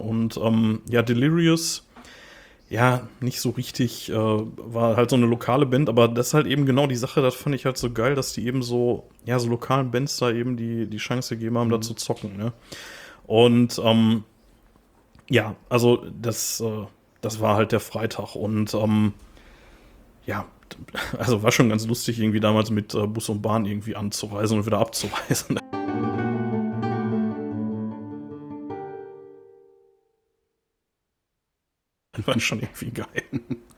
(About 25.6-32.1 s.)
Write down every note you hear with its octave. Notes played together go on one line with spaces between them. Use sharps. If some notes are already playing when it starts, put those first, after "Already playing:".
Already playing: C4
D4 G4
F#4
A#2
G4
A#2
F#4
A3
A3
A#2
G4
A2 F#4
A3
D4
A2
A2
D4
D3
D3
D4
D3 G4 A#4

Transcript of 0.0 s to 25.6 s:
Und ähm, ja, Delirious ja, nicht so richtig, äh, war halt so eine lokale Band, aber das ist halt eben genau die Sache, das fand ich halt so geil, dass die eben so, ja, so lokalen Bands da eben die, die Chance gegeben haben, da zu zocken, ne? Und, ähm, ja, also das, äh, das war halt der Freitag und, ähm, ja, also war schon ganz lustig, irgendwie damals mit äh, Bus und Bahn irgendwie anzureisen und wieder abzureisen.